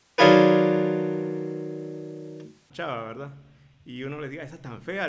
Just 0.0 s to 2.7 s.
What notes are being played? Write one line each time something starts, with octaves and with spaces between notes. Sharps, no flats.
D#3 F#3 D4 F4 G#4 B4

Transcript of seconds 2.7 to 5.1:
chava, ¿verdad? Y uno le diga, esa tan fea,